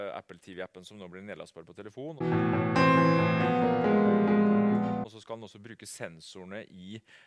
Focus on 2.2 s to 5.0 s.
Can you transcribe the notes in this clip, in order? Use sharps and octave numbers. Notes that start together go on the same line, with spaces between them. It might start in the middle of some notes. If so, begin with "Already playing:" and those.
Already playing: B2 E3
A2
A2
E3 C4
E3
A2
F3 B3
A#2 A#3
A#2 G#3
F3 G3
F3 G#3
A#2
F3 B3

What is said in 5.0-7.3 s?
Og så skal den også bruke sensorene i